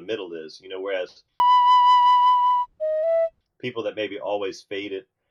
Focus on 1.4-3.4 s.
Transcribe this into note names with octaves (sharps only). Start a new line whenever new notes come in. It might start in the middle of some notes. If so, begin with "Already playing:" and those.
Already playing: B5
D#5
E5